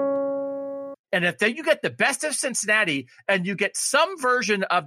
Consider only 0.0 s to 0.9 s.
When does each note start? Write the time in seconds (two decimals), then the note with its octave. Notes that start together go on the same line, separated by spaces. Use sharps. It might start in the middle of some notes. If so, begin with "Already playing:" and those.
Already playing: C#4